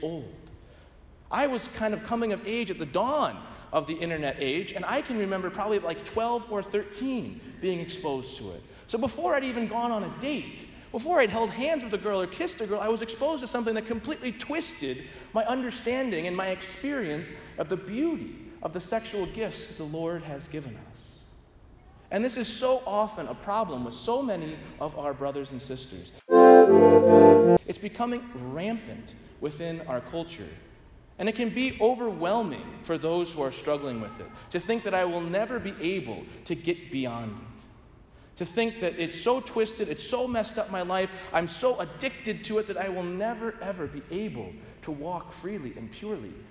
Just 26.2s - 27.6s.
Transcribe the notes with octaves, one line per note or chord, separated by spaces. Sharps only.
G3 C4 F4 A4 C5
G2 F3 A3 G4
A#4
A#4
G2 F3 A3 C5
A#4
F3